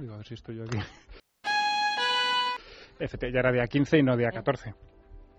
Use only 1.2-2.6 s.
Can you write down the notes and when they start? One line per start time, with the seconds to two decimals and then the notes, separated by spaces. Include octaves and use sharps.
1.45 G#5
1.99 B4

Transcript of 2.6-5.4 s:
Ya era día 15 y no día 14.